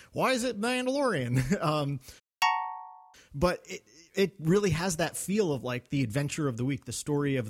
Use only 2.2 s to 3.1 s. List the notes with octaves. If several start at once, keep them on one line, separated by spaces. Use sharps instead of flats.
F#5 A5 A#5 C#6 A#6 C#7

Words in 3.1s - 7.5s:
but it it really has that feel of like the adventure of the week, the story of